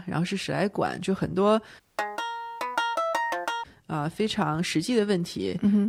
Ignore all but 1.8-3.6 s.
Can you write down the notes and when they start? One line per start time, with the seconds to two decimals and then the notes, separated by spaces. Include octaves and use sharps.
1.99 G#3
2.18 A#4
2.61 B3
2.78 A#4
2.97 E5
3.15 A#5
3.32 F3
3.48 A#4